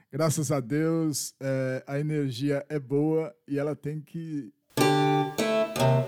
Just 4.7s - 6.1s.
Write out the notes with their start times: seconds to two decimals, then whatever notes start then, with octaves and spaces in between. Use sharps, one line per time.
4.77 D3 G4
5.38 A3 E4
5.76 D#2 C3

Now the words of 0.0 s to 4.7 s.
Graças a Deus, é, a energia é boa e ela tem que